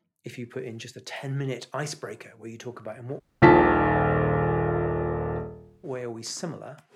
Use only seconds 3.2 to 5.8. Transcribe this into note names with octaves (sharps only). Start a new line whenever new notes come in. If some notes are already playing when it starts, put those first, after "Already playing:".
D#1 A#1 A#2 D#3 A5 B6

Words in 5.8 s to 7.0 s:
way are we similar,